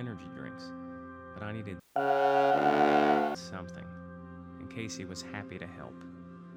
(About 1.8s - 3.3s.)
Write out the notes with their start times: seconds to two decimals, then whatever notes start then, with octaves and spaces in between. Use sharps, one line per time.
1.96 C#3 F5 F#5
2.54 D2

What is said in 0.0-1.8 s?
energy drinks, but I needed